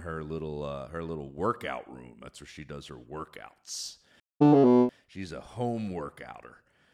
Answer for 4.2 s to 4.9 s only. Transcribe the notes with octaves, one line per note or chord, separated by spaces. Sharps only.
D3
C#3
B2